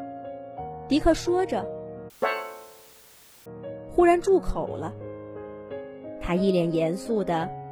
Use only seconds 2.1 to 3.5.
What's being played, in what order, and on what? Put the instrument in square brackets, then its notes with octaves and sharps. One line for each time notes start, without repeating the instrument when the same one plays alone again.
[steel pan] A4 C5 C#5 E5 F#5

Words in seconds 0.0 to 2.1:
迪克说着，